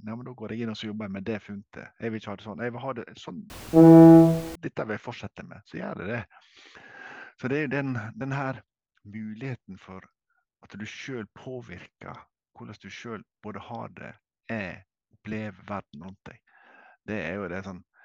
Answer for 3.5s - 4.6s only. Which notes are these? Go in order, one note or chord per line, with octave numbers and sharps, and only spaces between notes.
E3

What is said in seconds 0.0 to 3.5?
Ja, men da går jeg inn og så jobber jeg med det funktet. Jeg vil ikke ha det sånn. Jeg vil ha det sånn.